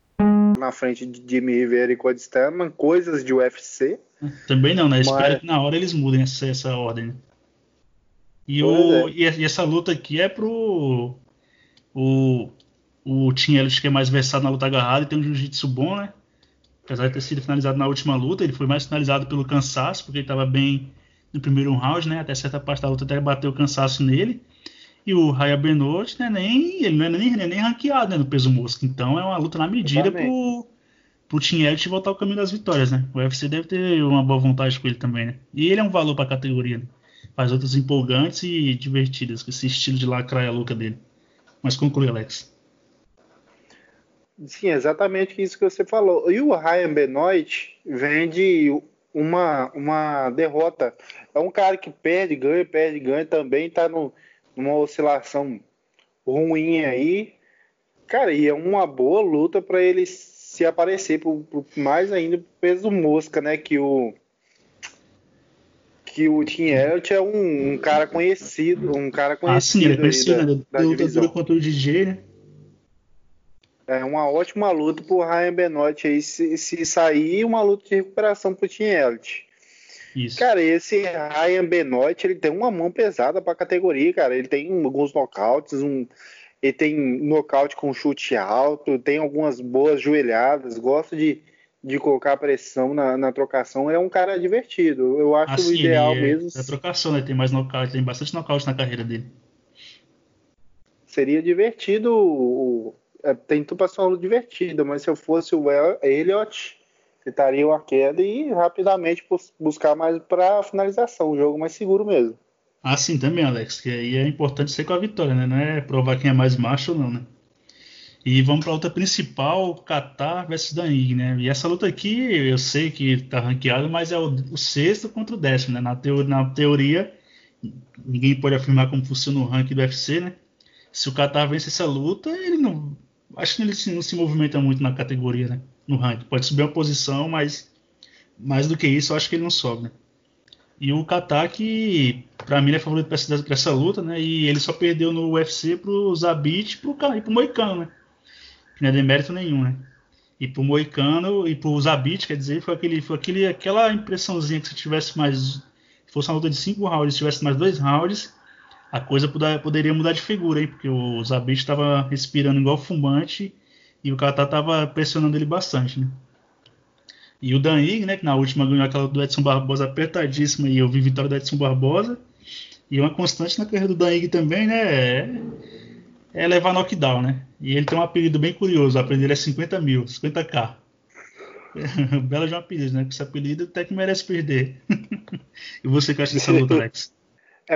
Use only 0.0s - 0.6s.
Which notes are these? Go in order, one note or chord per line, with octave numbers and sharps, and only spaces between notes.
G#3